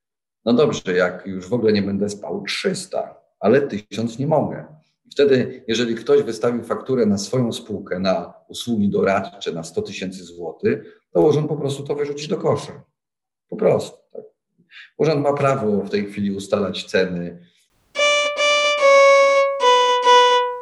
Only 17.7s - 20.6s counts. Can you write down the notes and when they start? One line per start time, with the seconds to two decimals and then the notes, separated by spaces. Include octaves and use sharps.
17.97 D5
18.37 D5
18.79 C#5
19.62 B4
20.04 B4